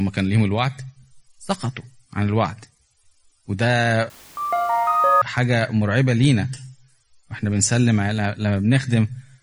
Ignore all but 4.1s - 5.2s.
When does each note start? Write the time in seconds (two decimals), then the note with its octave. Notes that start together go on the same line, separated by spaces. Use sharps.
4.37 D6
4.52 F5
4.69 A#5
4.87 D#6
5.04 C#5